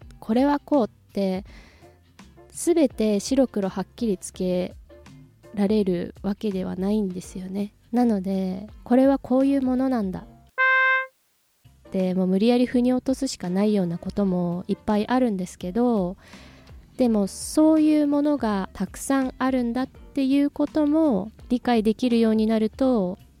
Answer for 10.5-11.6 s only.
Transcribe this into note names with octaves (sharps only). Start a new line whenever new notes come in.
C5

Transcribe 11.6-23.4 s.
ってもう無理やり腑に落とすしかないようなこともいっぱいあるんですけどでもそういうものがたくさんあるんだっていうことも理解できるようになると